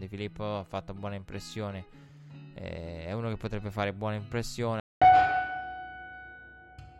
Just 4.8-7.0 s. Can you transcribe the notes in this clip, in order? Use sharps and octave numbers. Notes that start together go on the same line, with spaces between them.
F#5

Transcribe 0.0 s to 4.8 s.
Di Filippo ha fatto buona impressione eh, è uno che potrebbe fare buona impressione,